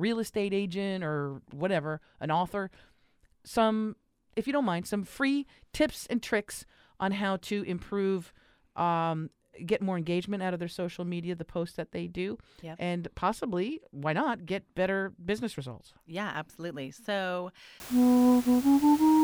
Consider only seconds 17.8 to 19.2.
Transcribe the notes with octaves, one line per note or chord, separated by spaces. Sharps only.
B3
B3
C#4
D4
D#4